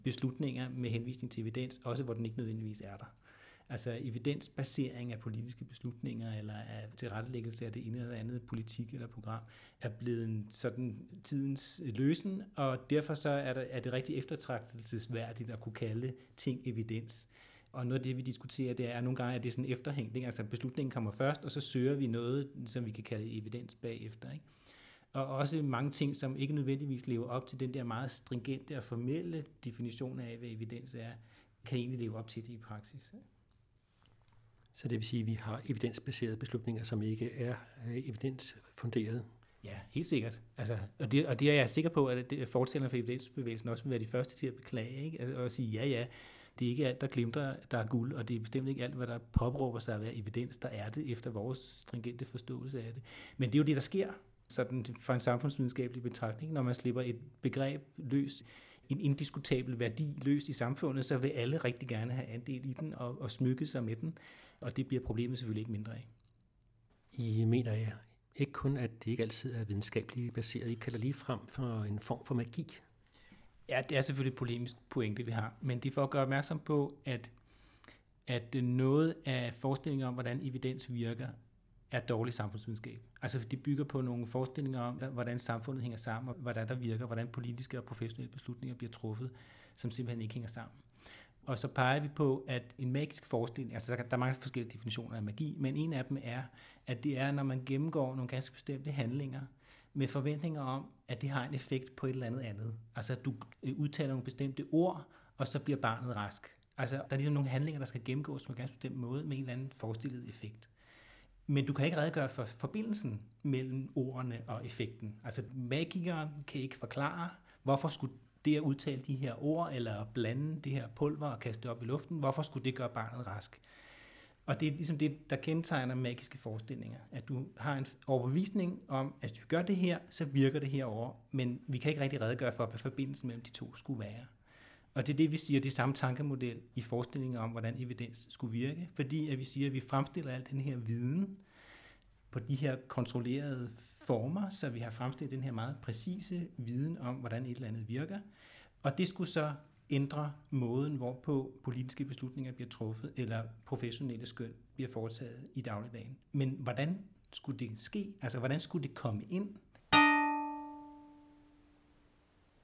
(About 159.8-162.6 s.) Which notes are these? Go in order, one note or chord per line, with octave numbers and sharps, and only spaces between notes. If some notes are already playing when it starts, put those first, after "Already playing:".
D4 D#5 A#5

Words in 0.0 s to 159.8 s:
Beslutninger med henvisning til evidens, også hvor den ikke nødvendigvis er der. Altså evidensbasering af politiske beslutninger eller af tilrettelæggelse af det ene eller andet politik eller program er blevet en sådan tidens løsen, og derfor så er, der, er det rigtig eftertragtelsesværdigt at kunne kalde ting evidens. Og noget af det, vi diskuterer, det er, nogle gange at det er sådan efterhængning, Altså beslutningen kommer først, og så søger vi noget, som vi kan kalde evidens bagefter. Ikke? Og også mange ting, som ikke nødvendigvis lever op til den der meget stringente og formelle definition af, hvad evidens er, kan egentlig leve op til det i praksis. Så det vil sige, at vi har evidensbaserede beslutninger, som ikke er øh, evidensfunderede. evidensfunderet. Ja, helt sikkert. Altså, og, det, og det er jeg sikker på, at fortællerne for evidensbevægelsen også vil være de første til at beklage, ikke? Altså, og sige, ja, ja, det er ikke alt, der glimter, der er guld, og det er bestemt ikke alt, hvad der påbruger sig at være evidens, der er det efter vores stringente forståelse af det. Men det er jo det, der sker sådan fra en samfundsvidenskabelig betragtning, når man slipper et begreb løs en indiskutabel værdi løst i samfundet, så vil alle rigtig gerne have andel i den og, og smykke sig med den, og det bliver problemet selvfølgelig ikke mindre af. I mener jeg ikke kun, at det ikke altid er videnskabeligt baseret. I kalder lige frem for en form for magi. Ja, det er selvfølgelig et polemisk pointe, vi har, men det er for at gøre opmærksom på, at, at noget af forestillingen om, hvordan evidens virker, er dårlig samfundsvidenskab. Altså det bygger på nogle forestillinger om, hvordan samfundet hænger sammen, og hvordan der virker, hvordan politiske og professionelle beslutninger bliver truffet, som simpelthen ikke hænger sammen. Og så peger vi på, at en magisk forestilling, altså der er mange forskellige definitioner af magi, men en af dem er, at det er, når man gennemgår nogle ganske bestemte handlinger, med forventninger om, at det har en effekt på et eller andet andet. Altså at du øh, udtaler nogle bestemte ord, og så bliver barnet rask. Altså der er ligesom nogle handlinger, der skal gennemgås på en ganske bestemt måde med en eller anden forestillet effekt. Men du kan ikke redegøre for forbindelsen mellem ordene og effekten. Altså magikeren kan ikke forklare, hvorfor skulle det at udtale de her ord, eller blande det her pulver og kaste det op i luften, hvorfor skulle det gøre barnet rask? Og det er ligesom det, der kendetegner magiske forestillinger. At du har en overbevisning om, at hvis du gør det her, så virker det herover, men vi kan ikke rigtig redegøre for, hvad forbindelsen mellem de to skulle være. Og det er det, vi siger, det er samme tankemodel i forestillingen om, hvordan evidens skulle virke, fordi at vi siger, at vi fremstiller al den her viden på de her kontrollerede former, så vi har fremstillet den her meget præcise viden om, hvordan et eller andet virker. Og det skulle så ændre måden, hvorpå politiske beslutninger bliver truffet, eller professionelle skøn bliver foretaget i dagligdagen. Men hvordan skulle det ske? Altså, hvordan skulle det komme ind?